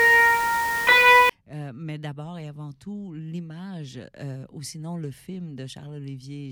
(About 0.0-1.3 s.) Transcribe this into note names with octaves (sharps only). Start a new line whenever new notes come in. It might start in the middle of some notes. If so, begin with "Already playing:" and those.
Already playing: A#4
B4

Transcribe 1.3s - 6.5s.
Euh, mais d'abord et avant tout, l'image euh, ou sinon le film de Charles Olivier.